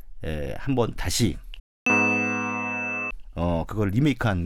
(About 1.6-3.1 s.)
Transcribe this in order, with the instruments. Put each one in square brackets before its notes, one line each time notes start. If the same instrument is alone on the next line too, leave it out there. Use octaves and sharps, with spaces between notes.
[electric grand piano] G#2 B3 [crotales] E7